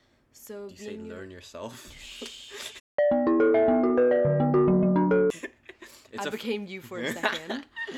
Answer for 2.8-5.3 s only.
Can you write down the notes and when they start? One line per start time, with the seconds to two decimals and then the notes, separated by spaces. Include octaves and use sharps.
2.98 D5
3.11 B3
3.27 E4
3.40 A4
3.54 E5
3.68 B3
3.83 F#4
3.97 B4
4.11 D5
4.25 D3
4.40 B3
4.54 F#4
4.68 F#3
4.83 F#3
4.96 D4
5.11 A4